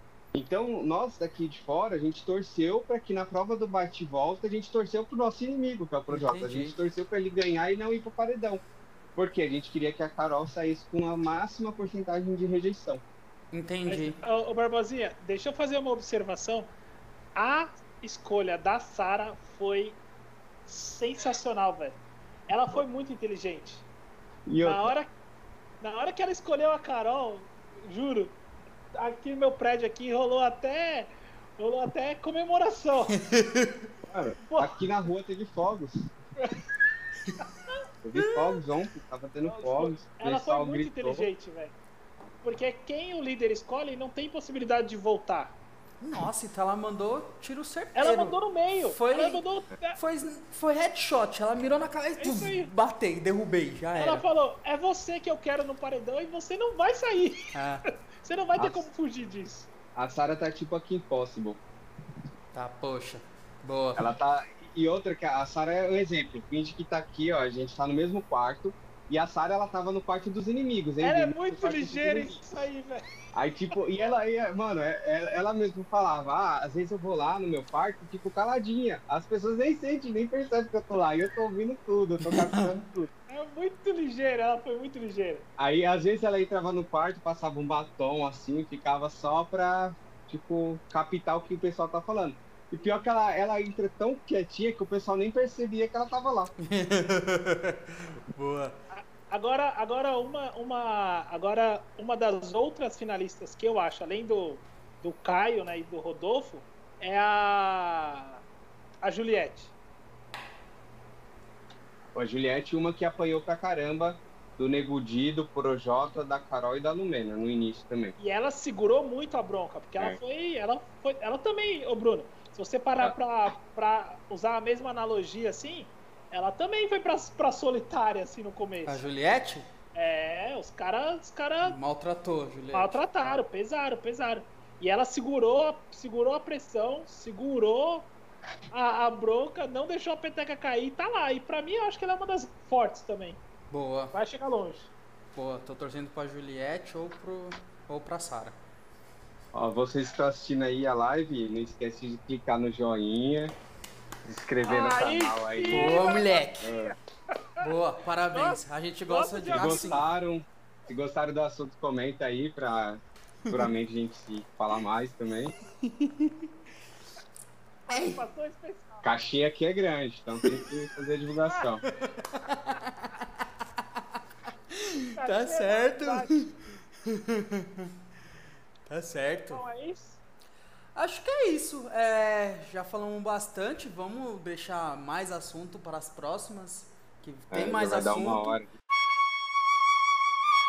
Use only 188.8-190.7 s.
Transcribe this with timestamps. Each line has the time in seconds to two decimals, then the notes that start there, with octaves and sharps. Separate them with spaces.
188.90 C#6
189.09 C#6
190.44 D6
190.52 C#6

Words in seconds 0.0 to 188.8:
Então, nós daqui de fora, a gente torceu para que na prova do bate-volta, a gente torceu pro nosso inimigo, que é o Projota. A Entendi. gente torceu para ele ganhar e não ir pro paredão. Porque a gente queria que a Carol saísse com a máxima porcentagem de rejeição. Entendi. Mas, ô, ô, Barbosinha, deixa eu fazer uma observação. A escolha da Sara foi sensacional, velho. Ela foi muito inteligente. E Na hora, na hora que ela escolheu a Carol, juro, aqui no meu prédio aqui rolou até rolou até comemoração. cara, aqui na rua teve fogos. teve fogos ontem, tava tendo fogos. Ela foi muito gritou. inteligente, velho. Porque quem o líder escolhe não tem possibilidade de voltar. Nossa, então ela mandou tiro certeiro. Ela mandou no meio. Foi- Ela mandou. Foi, foi headshot, ela mirou na cabeça. É isso aí. Batei, derrubei, já Ela era. falou: é você que eu quero no paredão e você não vai sair. Ah, Você não vai ter como fugir disso. A Sarah tá tipo aqui Impossible. tá, poxa. Boa. Ela tá. E outra, que a Sarah é um exemplo. Finge que tá aqui, ó. A gente tá no mesmo quarto. E a Sarah, ela tava no quarto dos inimigos, hein? Ela é muito ligeira isso aí, velho. Aí, tipo, e ela ia, mano, é- é- ela mesmo falava, ah, às vezes eu vou lá no meu quarto, fico caladinha. As pessoas nem sentem, nem percebem que eu tô lá. E eu tô ouvindo tudo, eu tô captando tudo. É muito ligeira, ela foi muito ligeira. Aí, às vezes, ela entrava no quarto, passava um batom assim, ficava só pra, tipo, captar o que o pessoal tá falando. E pior que ela, ela entra tão quietinha que o pessoal nem percebia que ela tava lá. Boa. Agora, agora uma, uma, agora uma das outras finalistas que eu acho, além do, do Caio né, e do Rodolfo, é a a Juliette. A Juliette, uma que apanhou pra caramba do Negudi, do Projota, da Carol e da Lumena no início também. E ela segurou muito a bronca, porque ela É. foi, ela foi, ela também, ô Bruno, se você parar pra, pra usar a mesma analogia assim, ela também foi pra, pra solitária assim no começo. A Juliette É, os caras, os cara maltratou, Juliette. maltrataram, pesaram, pesaram. E ela segurou, segurou a pressão, segurou a, a bronca, não deixou a peteca cair, tá lá. E pra mim, eu acho que ela é uma das fortes também. Boa, Vai chegar longe. boa. Tô torcendo pra Juliette ou, pro, ou pra Sara. Ó, vocês que estão assistindo aí a live, não esquece de clicar no joinha, se inscrever no Aí canal aí. sim. Boa, moleque. É. Boa, parabéns. A gente gosta de de Se assim. gostaram, se gostaram do assunto, comenta aí pra futuramente a gente se falar mais também. Participação especial. Caixinha aqui é grande, então tem que fazer a divulgação. Tá certo. Tá certo. Então é isso. Acho que é isso. É, já falamos bastante. Vamos deixar mais assunto para as próximas. Que tem É, mais assunto. uma hora.